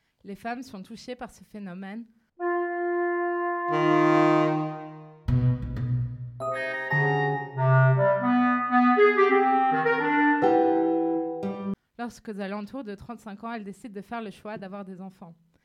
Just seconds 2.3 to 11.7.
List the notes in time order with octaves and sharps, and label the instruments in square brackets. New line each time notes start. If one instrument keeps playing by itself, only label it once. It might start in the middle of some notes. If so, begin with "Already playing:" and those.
[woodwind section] F4
[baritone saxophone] D#3
[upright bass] B2
A#1
B2
[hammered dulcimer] C3 [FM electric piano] E5 D#6
[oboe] D#4 [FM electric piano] G#6 A#6
[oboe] A#5
[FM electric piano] D3 A5 [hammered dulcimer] F#4 G#4 C#6 [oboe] A#5
[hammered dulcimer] C#3
[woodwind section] C3
G3
B3
B3
G#4
G4
C4
D#3
A#4
D4
[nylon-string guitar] E3 G4 [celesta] B4 F#5 G5
[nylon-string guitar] G3